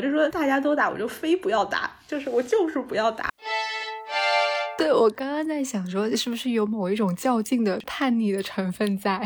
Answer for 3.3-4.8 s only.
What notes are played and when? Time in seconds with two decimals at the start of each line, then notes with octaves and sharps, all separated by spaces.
3.43 A4 E5
4.08 A4 D5 F5 G5 A5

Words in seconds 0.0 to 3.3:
就说大家都打，我就非不要打，就是我就是不要打。